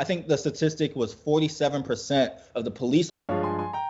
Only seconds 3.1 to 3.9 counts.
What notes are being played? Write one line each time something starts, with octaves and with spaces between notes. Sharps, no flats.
G2 F3 G#3 C#5 F5
G#5 C6
G#5 C6
G5 A#5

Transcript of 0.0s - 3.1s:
I think the statistic was 47% of the police